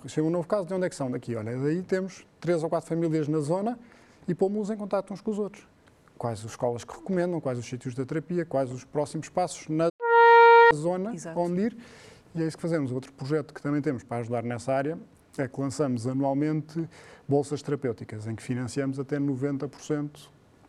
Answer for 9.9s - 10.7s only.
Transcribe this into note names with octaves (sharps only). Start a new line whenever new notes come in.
A#4